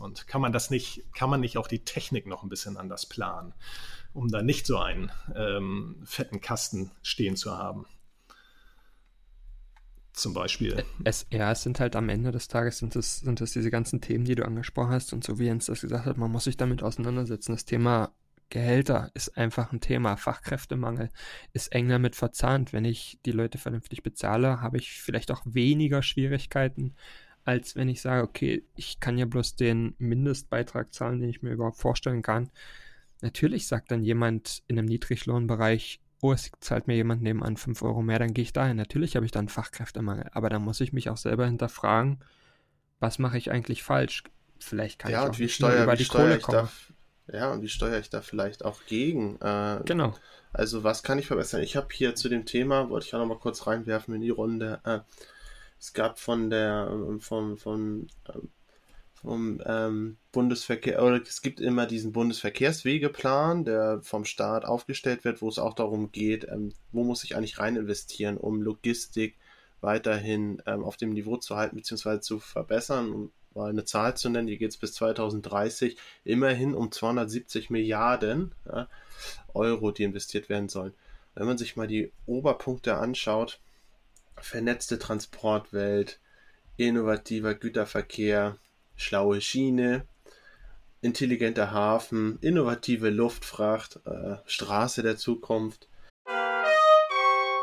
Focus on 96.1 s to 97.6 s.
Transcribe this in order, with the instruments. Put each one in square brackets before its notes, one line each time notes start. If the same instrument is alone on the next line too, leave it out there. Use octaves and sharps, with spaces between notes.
[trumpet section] A#3 G4 B4 F5
D#5
G4 C5 C#6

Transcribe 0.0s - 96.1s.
Und kann man das nicht, kann man nicht auch die Technik noch ein bisschen anders planen, um da nicht so einen ähm, fetten Kasten stehen zu haben? Zum Beispiel. Es, ja, es sind halt am Ende des Tages sind es, sind es diese ganzen Themen, die du angesprochen hast und so wie Jens das gesagt hat, man muss sich damit auseinandersetzen. Das Thema Gehälter ist einfach ein Thema. Fachkräftemangel ist eng damit verzahnt. Wenn ich die Leute vernünftig bezahle, habe ich vielleicht auch weniger Schwierigkeiten, als wenn ich sage, okay, ich kann ja bloß den Mindestbeitrag zahlen, den ich mir überhaupt vorstellen kann. Natürlich sagt dann jemand in einem Niedriglohnbereich, oh, es zahlt mir jemand nebenan 5 Euro mehr, dann gehe ich dahin. Natürlich habe ich dann Fachkräftemangel, aber dann muss ich mich auch selber hinterfragen, was mache ich eigentlich falsch? Vielleicht kann ja, ich auch wie steuer, über die Kohle kommen. Ja, und wie steuere ich da vielleicht auch gegen? Äh, genau. Also was kann ich verbessern? Ich habe hier zu dem Thema, wollte ich auch noch mal kurz reinwerfen in die Runde, äh, es gab von der, ähm, vom, vom, ähm, vom ähm, Bundesverkehr, oder es gibt immer diesen Bundesverkehrswegeplan, der vom Staat aufgestellt wird, wo es auch darum geht, ähm, wo muss ich eigentlich rein investieren, um Logistik weiterhin ähm, auf dem Niveau zu halten bzw. zu verbessern. Um mal eine Zahl zu nennen, hier geht es bis 2030 immerhin um 270 Milliarden ja, Euro, die investiert werden sollen. Wenn man sich mal die Oberpunkte anschaut, vernetzte Transportwelt, innovativer Güterverkehr, schlaue Schiene, intelligenter Hafen, innovative Luftfracht, äh, Straße der Zukunft,